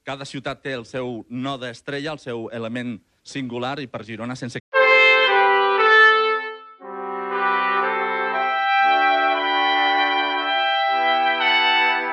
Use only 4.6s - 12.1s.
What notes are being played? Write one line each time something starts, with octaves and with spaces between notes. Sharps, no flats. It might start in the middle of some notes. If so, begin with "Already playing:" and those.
C4 G4 A4 C5
G4 B4
A4
G3 C4 F#4
G4 B4
A4 C5
E5 G5
A3 D4 F#4
G5 B5
E5 G5
B3 E4 G4
F#5 A5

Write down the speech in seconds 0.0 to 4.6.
Cada ciutat té el seu node estrella, el seu element singular, i per Girona, sense